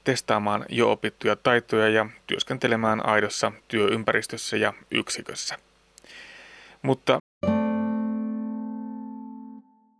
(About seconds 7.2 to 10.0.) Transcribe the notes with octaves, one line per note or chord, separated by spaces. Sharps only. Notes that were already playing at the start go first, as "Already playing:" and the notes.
A3 C4 D5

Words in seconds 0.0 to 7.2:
testaamaan jo opittuja taitoja ja työskentelemään aidossa työympäristössä ja yksikössä. Mutta